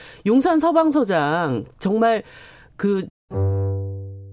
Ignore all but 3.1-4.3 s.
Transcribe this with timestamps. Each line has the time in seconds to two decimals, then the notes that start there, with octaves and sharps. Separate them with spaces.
3.32 G2